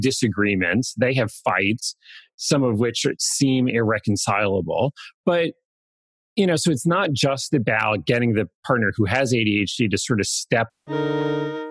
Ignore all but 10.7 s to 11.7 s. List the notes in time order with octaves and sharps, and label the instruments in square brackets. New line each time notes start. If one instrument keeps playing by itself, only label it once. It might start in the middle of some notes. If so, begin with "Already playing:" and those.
[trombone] D3 [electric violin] D#4 A#4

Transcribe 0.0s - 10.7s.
disagreements, they have fights, some of which seem irreconcilable. But you know, so it's not just about getting the partner who has ADHD to sort of step